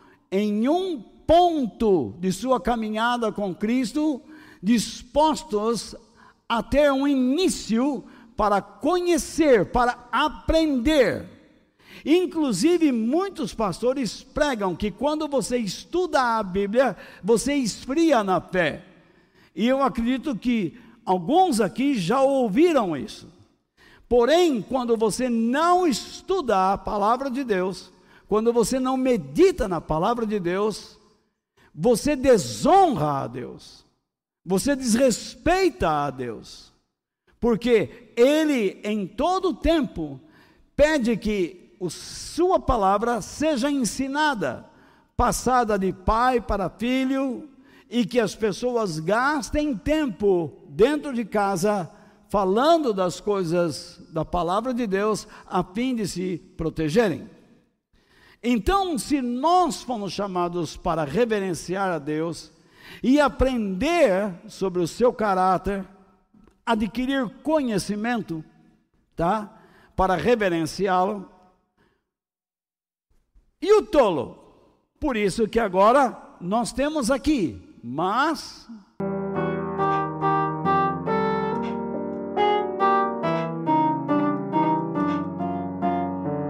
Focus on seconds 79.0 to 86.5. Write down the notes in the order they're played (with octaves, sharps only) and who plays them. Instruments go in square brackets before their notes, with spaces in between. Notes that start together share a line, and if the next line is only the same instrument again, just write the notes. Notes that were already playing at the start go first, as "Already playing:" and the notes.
Already playing: [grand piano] E2 E3 G3
[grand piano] E2 [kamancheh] F#4
[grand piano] D#3 [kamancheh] G4
[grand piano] D#3 [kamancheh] G4
[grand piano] F2 [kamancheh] G4
[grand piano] G3 [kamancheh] A4
[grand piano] A#3
D4
[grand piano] F#4 [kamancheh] G#4
[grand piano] A#3 [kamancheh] G4
[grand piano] E3 [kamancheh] E4
[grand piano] C#3 [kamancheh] D#4
[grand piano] G3 [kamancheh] D4
[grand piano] E3 [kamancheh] D#4
[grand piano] F#2 [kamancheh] D4
[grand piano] F#2 [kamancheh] F4
[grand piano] F#2 [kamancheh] F4
[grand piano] D3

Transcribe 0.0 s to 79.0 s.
em um ponto de sua caminhada com Cristo, dispostos a ter um início para conhecer, para aprender. Inclusive, muitos pastores pregam que quando você estuda a Bíblia, você esfria na fé. E eu acredito que alguns aqui já ouviram isso. Porém, quando você não estuda a palavra de Deus, quando você não medita na palavra de Deus, você desonra a Deus, você desrespeita a Deus, porque Ele em todo tempo pede que a Sua palavra seja ensinada, passada de pai para filho, e que as pessoas gastem tempo dentro de casa falando das coisas da palavra de Deus a fim de se protegerem. Então, se nós fomos chamados para reverenciar a Deus e aprender sobre o seu caráter, adquirir conhecimento, tá? Para reverenciá-lo. E o tolo? Por isso que agora nós temos aqui, mas